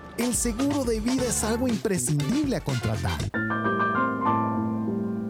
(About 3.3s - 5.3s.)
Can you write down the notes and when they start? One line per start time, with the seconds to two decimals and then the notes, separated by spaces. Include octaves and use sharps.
3.34 A2 F6 A6
3.50 D6 G6
3.64 G3 D6 G6
3.79 D6 G6
3.95 C4 C6 F6
4.21 C6
4.25 A2 A5 D6
4.56 A2
4.87 G3